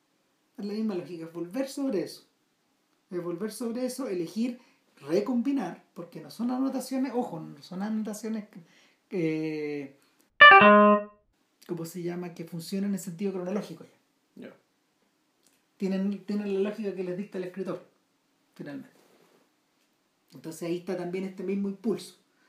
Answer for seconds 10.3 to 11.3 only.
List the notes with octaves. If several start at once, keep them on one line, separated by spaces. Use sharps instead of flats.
D5
G4
G#3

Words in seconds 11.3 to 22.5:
¿cómo se llama? Que funcionan en sentido cronológico ya. Tienen, tienen la lógica que les dicta el escritor, finalmente. Entonces ahí está también este mismo impulso.